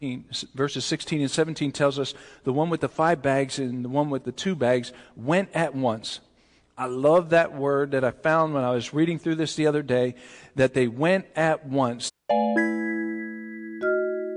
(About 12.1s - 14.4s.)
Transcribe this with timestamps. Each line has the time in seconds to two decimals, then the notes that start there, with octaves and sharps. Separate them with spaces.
12.29 A3 B4 D5 F5 G#5
12.56 E4 G#6 B6
13.81 F#4 D#5 F6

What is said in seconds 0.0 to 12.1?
verses 16 and 17 tells us the one with the five bags and the one with the two bags went at once. I love that word that I found when I was reading through this the other day, that they went at once.